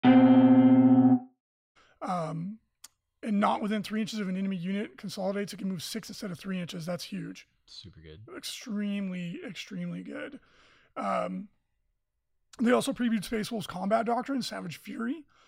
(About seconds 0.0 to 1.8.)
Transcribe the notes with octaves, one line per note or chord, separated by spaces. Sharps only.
B2 C4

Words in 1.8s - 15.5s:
Um, and not within three inches of an enemy unit consolidates, it can move six instead of three inches. That's huge Super good. extremely, extremely good. Um, they also previewed Space Wolf's combat doctrine, Savage Fury.